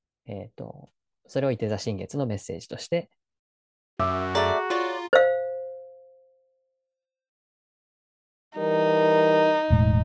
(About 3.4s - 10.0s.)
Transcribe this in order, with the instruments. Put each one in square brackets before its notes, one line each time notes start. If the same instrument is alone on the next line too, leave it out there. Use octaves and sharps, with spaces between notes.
[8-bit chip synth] F#2 [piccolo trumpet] F#4 [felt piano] E5 D6 E6
[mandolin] A3 D5 [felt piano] G#4 A#5
[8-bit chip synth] F4 [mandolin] C#5 D5
[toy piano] C5 F5
[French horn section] E3 G3 A#4 [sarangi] D#4
[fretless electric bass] E1 A2 G#3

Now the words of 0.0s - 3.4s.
えっと、それをいて座新月のメッセージとして